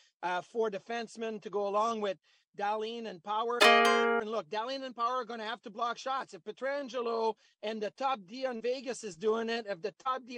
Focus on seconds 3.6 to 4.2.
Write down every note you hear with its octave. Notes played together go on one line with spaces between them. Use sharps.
A#3 F4 G#4 D#5
C5